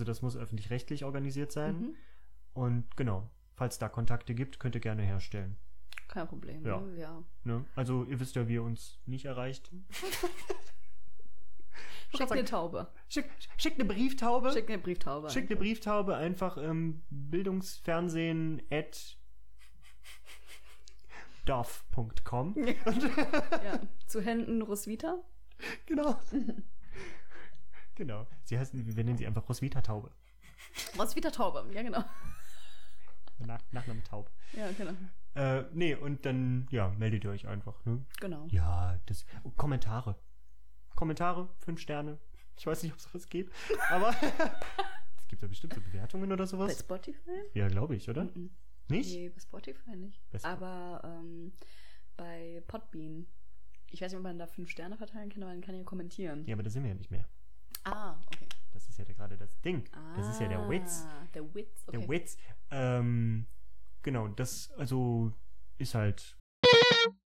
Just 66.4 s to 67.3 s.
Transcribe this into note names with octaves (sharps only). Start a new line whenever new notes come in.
B4
A#4
B4
A#4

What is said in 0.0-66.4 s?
das muss öffentlich-rechtlich organisiert sein. Mhm. Und genau, falls da Kontakte gibt, könnt ihr gerne herstellen. Kein Problem. Ja. Ne? ja. Ne? Also ihr wisst ja, wie ihr uns nicht erreicht. Schick eine Taube. Schick, schickt eine Brieftaube. Schick eine Brieftaube. Schickt eine Brieftaube einfach ähm, Bildungsfernsehen at dorf.com. ja. Zu Händen Roswitha. genau. genau. Sie heißen, wir nennen sie einfach Roswitha Taube. Roswitha Taube. Ja, genau. Nach, Nachname Taub. Ja, genau. Äh, nee, und dann, ja, meldet ihr euch einfach, ne? Genau. Ja, das. Oh, Kommentare. Kommentare, fünf Sterne. Ich weiß nicht, ob sowas geht, aber es gibt ja bestimmt so Bewertungen oder Bei sowas. Spotify? Ja, glaube ich, oder? Nicht? Nee, bei Spotify nicht. Bei Sp- Aber ähm, bei Podbean. Ich weiß nicht, ob man da fünf Sterne verteilen kann, aber man kann ja kommentieren. Ja, aber da sind wir ja nicht mehr. Ah, okay. Das ist ja gerade das Ding. Das ist ja der Ah, Witz. Der Witz, okay. Der Witz. Ähm, genau, das also ist halt